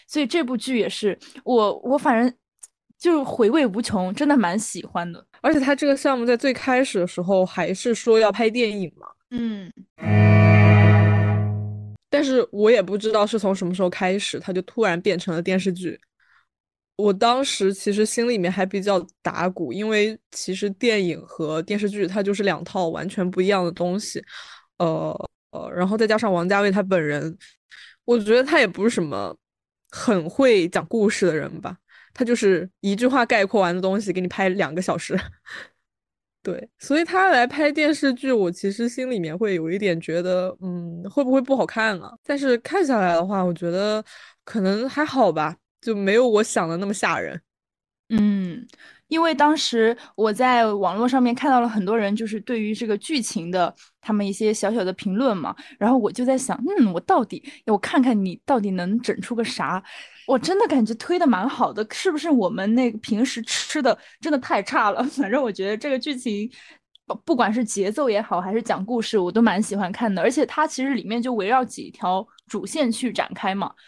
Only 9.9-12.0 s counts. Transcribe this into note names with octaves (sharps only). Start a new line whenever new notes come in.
G#2 E3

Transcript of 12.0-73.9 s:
但是我也不知道是从什么时候开始，他就突然变成了电视剧。我当时其实心里面还比较打鼓，因为其实电影和电视剧它就是两套完全不一样的东西。呃呃，然后再加上王家卫他本人，我觉得他也不是什么很会讲故事的人吧。他就是一句话概括完的东西，给你拍两个小时，对，所以他来拍电视剧，我其实心里面会有一点觉得，嗯，会不会不好看啊？但是看下来的话，我觉得可能还好吧，就没有我想的那么吓人，嗯。因为当时我在网络上面看到了很多人，就是对于这个剧情的他们一些小小的评论嘛，然后我就在想，嗯，我到底我看看你到底能整出个啥？我真的感觉推的蛮好的，是不是我们那个平时吃的真的太差了？反正我觉得这个剧情，不管是节奏也好，还是讲故事，我都蛮喜欢看的。而且它其实里面就围绕几条主线去展开嘛，